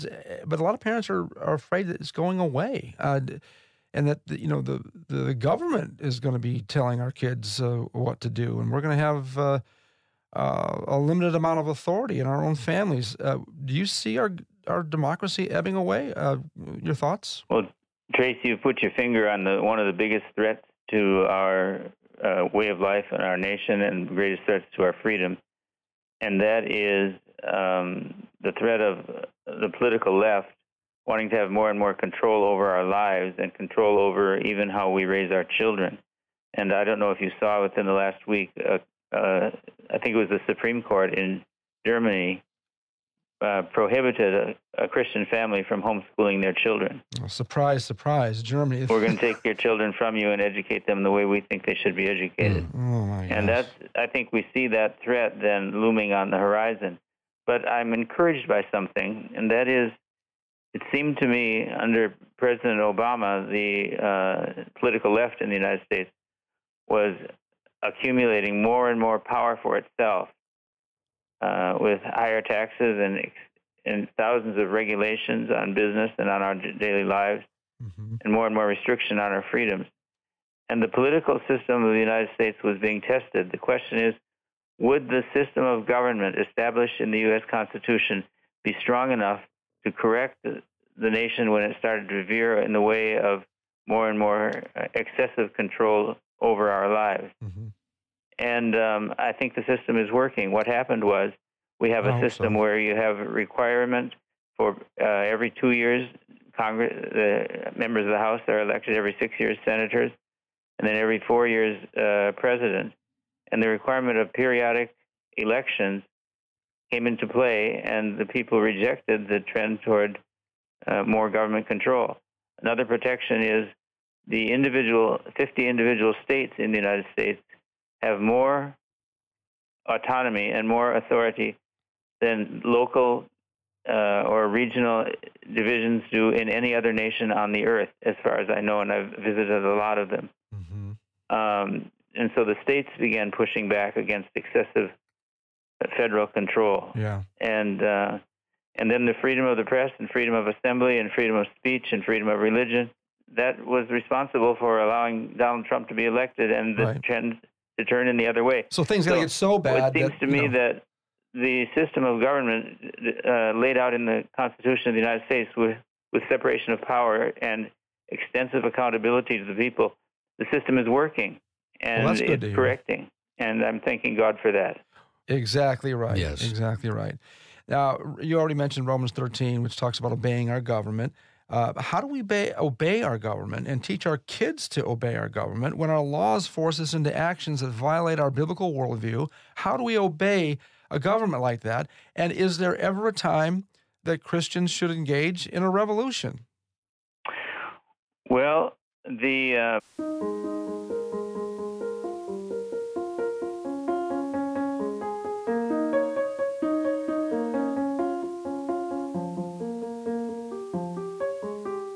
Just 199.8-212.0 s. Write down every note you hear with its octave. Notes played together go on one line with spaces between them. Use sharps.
D#4
G#3
D#4
G#3
A#4
G#3
G#3
G#3
A#4
F4
G3
A#4
A#4
F4
A#4
F4
C#4
F4
C#4
C#4
C#4
G#3
G#4
G#4
A#3
D#4
C#5
C#5
C#5
D#4
C#5
D#4
A#3
C#4
C#4
F4
F4
C#4
F4
C#4
F3
F3
A#3
A#3
A#3
A#3
G4
F3
G4
C#5
G#3
G4